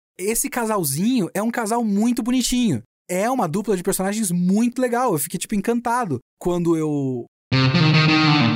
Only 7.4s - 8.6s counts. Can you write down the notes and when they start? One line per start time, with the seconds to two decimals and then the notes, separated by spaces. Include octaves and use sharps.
7.52 C3
7.75 F3
7.80 D#3
7.94 D#3
8.08 D#3
8.27 D3
8.41 A#2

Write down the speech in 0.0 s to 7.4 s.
Esse casalzinho é um casal muito bonitinho. É uma dupla de personagens muito legal. Eu fiquei, tipo, encantado quando eu